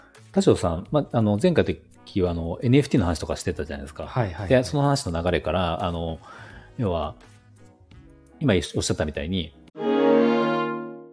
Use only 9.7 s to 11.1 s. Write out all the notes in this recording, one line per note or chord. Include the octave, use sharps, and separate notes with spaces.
D#3 A#3 C#4 G#4
F4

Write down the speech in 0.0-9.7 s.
田代さん、まあ、あの、前回の時は、あの、NFT の話とかしてたじゃないですか。はいはい、で、その話の流れから、あの、要は、今おっしゃったみたいに、